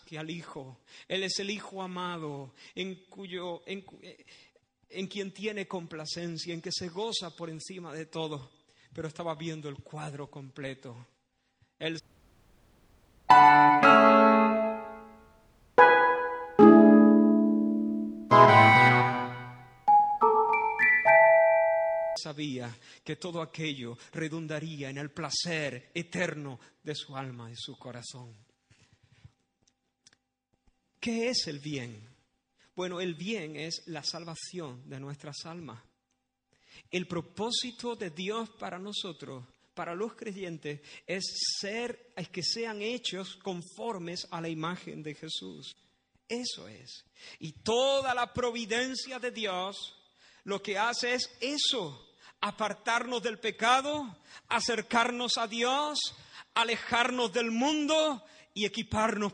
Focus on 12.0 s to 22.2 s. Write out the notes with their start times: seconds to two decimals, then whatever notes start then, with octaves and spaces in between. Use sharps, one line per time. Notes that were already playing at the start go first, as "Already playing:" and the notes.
13.30 D3 F#5 A5 B5
13.83 A3 C#4 G#4 E6 F6
15.78 B4 G#5
16.59 A3 D4 E4 G#4
18.31 B2 G#3 E4 C6
18.48 A2 F#5 G5 B5
18.75 B2
19.88 G#5
20.21 A4 A5 A#5 D6 E6
20.49 A5 D7
20.79 A6 B6 D7
21.05 E5 G#5 A5 G6 B6 D7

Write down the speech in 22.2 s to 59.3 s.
sabía que todo aquello redundaría en el placer eterno de su alma y su corazón. ¿Qué es el bien? Bueno, el bien es la salvación de nuestras almas. El propósito de Dios para nosotros, para los creyentes, es ser, es que sean hechos conformes a la imagen de Jesús. Eso es. Y toda la providencia de Dios lo que hace es eso, apartarnos del pecado, acercarnos a Dios, alejarnos del mundo y equiparnos